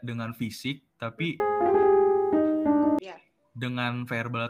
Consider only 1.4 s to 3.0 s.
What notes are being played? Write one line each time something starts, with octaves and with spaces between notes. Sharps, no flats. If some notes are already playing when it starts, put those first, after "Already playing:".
Already playing: G#4 C5
F4
G4
G#4
G4
D#4
D4
D#4